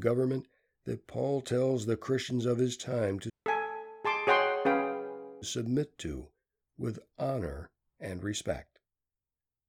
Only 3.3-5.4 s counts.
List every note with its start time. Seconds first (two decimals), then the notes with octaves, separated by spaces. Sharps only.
3.46 A4 G#5
4.05 G#4 A5 C6 D6
4.27 G#4 C#5 F#5 G5 C6
4.65 C#4 G#4 B4 F5 G5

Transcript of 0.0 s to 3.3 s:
government that Paul tells the Christians of his time to